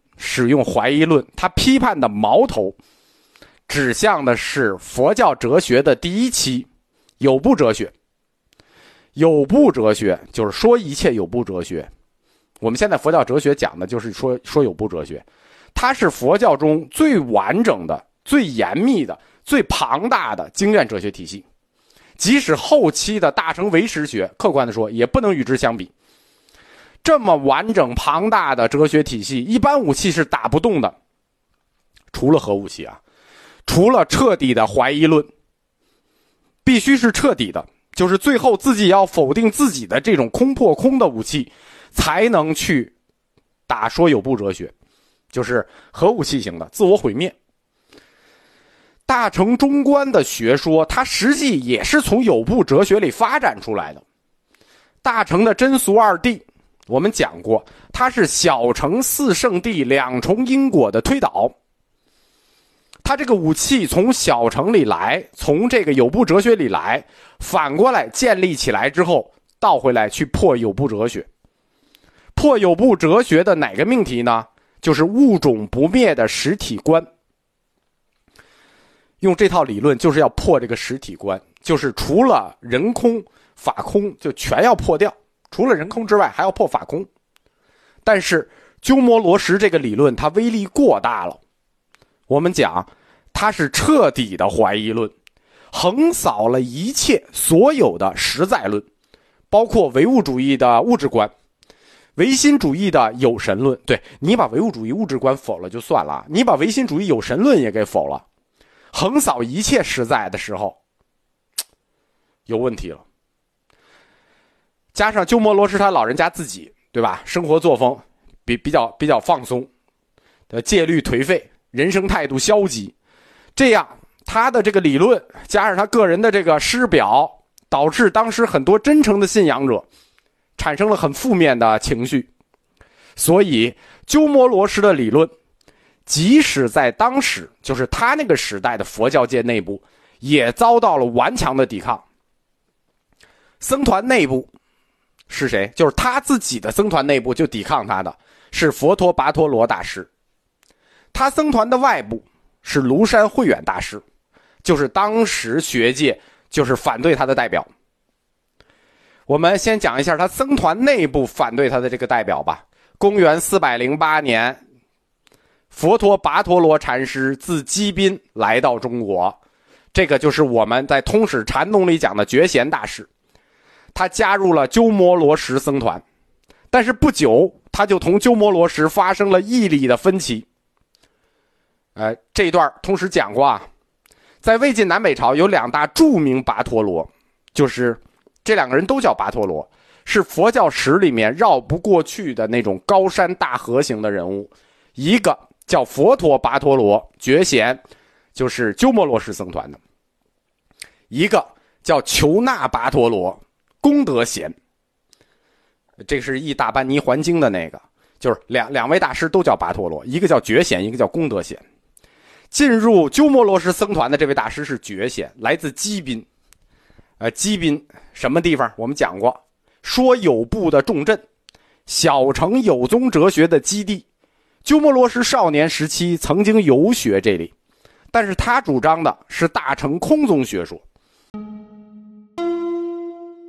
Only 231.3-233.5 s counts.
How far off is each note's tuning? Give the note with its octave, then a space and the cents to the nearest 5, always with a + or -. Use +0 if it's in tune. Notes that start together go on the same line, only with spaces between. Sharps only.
G#3 +25
F4 -35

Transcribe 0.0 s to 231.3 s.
使用怀疑论，他批判的矛头指向的是佛教哲学的第一期有部哲学。有部哲学就是说一切有部哲学，我们现在佛教哲学讲的就是说说有部哲学，它是佛教中最完整的、最严密的、最庞大的经验哲学体系，即使后期的大乘唯识学，客观的说也不能与之相比。这么完整庞大的哲学体系，一般武器是打不动的，除了核武器啊，除了彻底的怀疑论，必须是彻底的。就是最后自己要否定自己的这种空破空的武器，才能去打说有部哲学，就是核武器型的自我毁灭。大乘中观的学说，它实际也是从有部哲学里发展出来的。大乘的真俗二谛，我们讲过，它是小乘四圣谛两重因果的推导。他这个武器从小城里来，从这个有部哲学里来，反过来建立起来之后，倒回来去破有部哲学。破有部哲学的哪个命题呢？就是物种不灭的实体观。用这套理论就是要破这个实体观，就是除了人空法空，就全要破掉。除了人空之外，还要破法空。但是鸠摩罗什这个理论，它威力过大了。我们讲，他是彻底的怀疑论，横扫了一切所有的实在论，包括唯物主义的物质观、唯心主义的有神论，对你把唯物主义物质观否了就算了，你把唯心主义有神论也给否了，横扫一切实在的时候，有问题了。加上鸠摩罗什他老人家自己，对吧？生活作风比比较比较放松，的戒律颓废，人生态度消极，这样他的这个理论加上他个人的这个师表，导致当时很多真诚的信仰者。产生了很负面的情绪，所以鸠摩罗什的理论，即使在当时，就是他那个时代的佛教界内部，也遭到了顽强的抵抗。僧团内部是谁？就是他自己的僧团内部就抵抗他的，是佛陀跋陀罗大师。他僧团的外部是庐山慧远大师，就是当时学界就是反对他的代表。我们先讲一下他僧团内部反对他的这个代表吧。公元四百零八年，佛陀跋陀罗禅师自基宾来到中国，这个就是我们在通史禅宗里讲的觉贤大师。他加入了鸠摩罗什僧团，但是不久他就同鸠摩罗什发生了义理的分歧。呃，这一段同时讲过啊，在魏晋南北朝有两大著名跋陀罗，就是。这两个人都叫跋陀罗，是佛教史里面绕不过去的那种高山大河型的人物。一个叫佛陀跋陀罗觉贤，就是鸠摩罗什僧团的；一个叫求那跋陀罗功德贤，这是一大般尼环经的那个，就是两两位大师都叫跋陀罗，一个叫觉贤，一个叫功德贤。进入鸠摩罗什僧团的这位大师是觉贤，来自基宾。呃，基宾什么地方？我们讲过，说有部的重镇，小乘有宗哲学的基地。鸠摩罗什少年时期曾经游学这里，但是他主张的是大乘空宗学说。